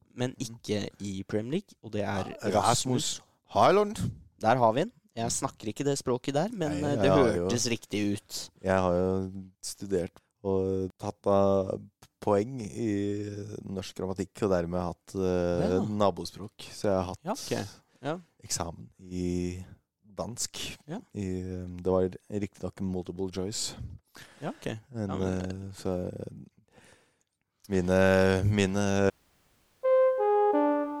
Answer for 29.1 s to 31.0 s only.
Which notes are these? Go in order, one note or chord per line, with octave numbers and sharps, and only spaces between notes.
C5
G#4
D4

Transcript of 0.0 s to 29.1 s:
Men ikke i Premier League, og det er Rasmus Rasmus. Haaland. Der har vi den. Jeg snakker ikke det språket der, men Nei, eh, det hørtes jo- riktig ut. Jeg har jo studert og tatt av poeng i norsk grammatikk, og dermed hatt uh, Ja. nabospråk. Så jeg har hatt Ja, okay. Ja. eksamen i dansk. I, eh, det var riktignok multiple choice. Ja, ok. Men, eh, så mine, mine